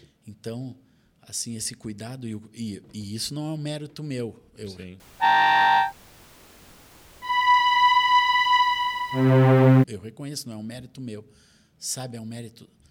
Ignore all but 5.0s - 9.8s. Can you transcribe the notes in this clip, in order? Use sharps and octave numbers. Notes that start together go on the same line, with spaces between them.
G5 A5 A#5
B5
C3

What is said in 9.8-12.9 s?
eu reconheço, não é um mérito meu. Sabe, é um mérito